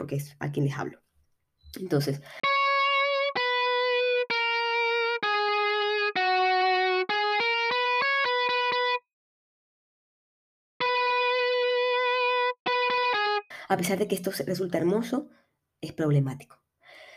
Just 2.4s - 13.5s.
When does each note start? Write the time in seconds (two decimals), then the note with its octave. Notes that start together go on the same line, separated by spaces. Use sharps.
2.44 C#5
3.37 B4
4.31 A#4
5.23 G#4
6.16 F#4
7.10 G#4
7.40 A#4
7.71 B4
8.02 C#5
8.25 B4
8.49 B4
8.72 B4
10.81 B4
12.67 B4
12.90 B4
13.14 G#4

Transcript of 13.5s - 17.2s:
a pesar de que esto resulta hermoso, es problemático.